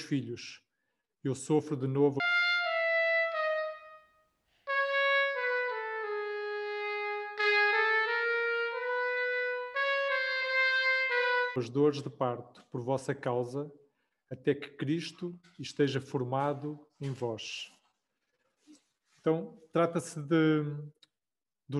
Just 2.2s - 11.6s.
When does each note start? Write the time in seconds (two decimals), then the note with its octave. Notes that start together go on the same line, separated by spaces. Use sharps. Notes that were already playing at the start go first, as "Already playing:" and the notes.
Already playing: F5
2.66 E5
3.34 D#5
4.69 C#5
5.36 B4
5.70 A4
6.03 G#4
7.39 G#4
7.73 A4
8.07 A#4
8.74 B4
9.75 C#5
10.10 C5
10.43 C5
11.11 B4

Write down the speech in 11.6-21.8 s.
as dores de parto por vossa causa, até que Cristo esteja formado em vós. Então, trata-se do